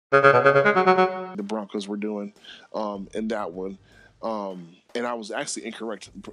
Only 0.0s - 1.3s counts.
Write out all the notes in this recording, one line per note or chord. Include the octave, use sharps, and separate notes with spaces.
C#3
C#3
B2
C#3
C#3
G#3
F#3
F#3
F#3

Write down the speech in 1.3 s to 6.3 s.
the Broncos were doing um, in that one. Um, and I was actually incorrect.